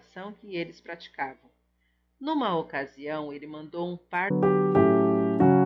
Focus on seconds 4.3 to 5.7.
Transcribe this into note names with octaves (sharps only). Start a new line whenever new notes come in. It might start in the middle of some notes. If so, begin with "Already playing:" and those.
Already playing: D3 F#3 B3
G4
A2 F#3 A3 C#4 G4
C#3 F#3 C#4 F#4